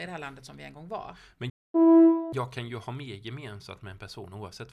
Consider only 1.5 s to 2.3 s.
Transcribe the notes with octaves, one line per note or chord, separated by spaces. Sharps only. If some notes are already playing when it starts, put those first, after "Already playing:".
E4